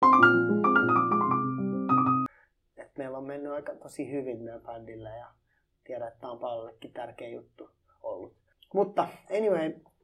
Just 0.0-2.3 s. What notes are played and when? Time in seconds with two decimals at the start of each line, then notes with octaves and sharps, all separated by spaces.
0.02 C4 C6
0.13 D6
0.18 A#2 F6
0.34 F3
0.49 G#3
0.64 C4 D6
0.76 A#2 F6
0.89 D#6
0.96 F3 D6
1.11 G#3 D6
1.21 C6
1.26 C3 D6
1.43 C3
1.58 G3
1.73 C4
1.89 C3 D#6
1.98 D6
2.04 C3 D#6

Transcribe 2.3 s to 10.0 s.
Et meillä on mennyt aika tosi hyvin meidän bändillä ja tiedän, että tämä on paljonkin tärkeä juttu ollut. Mutta anyway,